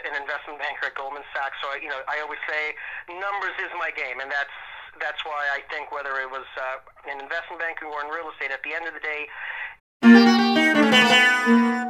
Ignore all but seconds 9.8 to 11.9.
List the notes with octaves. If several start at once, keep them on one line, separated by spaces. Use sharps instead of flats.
A#3 F4
G4
F#4
G4
D#4
A3 D4
C#4
B3
A#3
B3
A#3